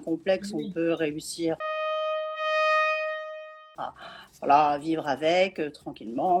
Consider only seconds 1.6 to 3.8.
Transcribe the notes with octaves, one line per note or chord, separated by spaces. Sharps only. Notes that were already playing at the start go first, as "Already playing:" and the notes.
Already playing: D#5
D#5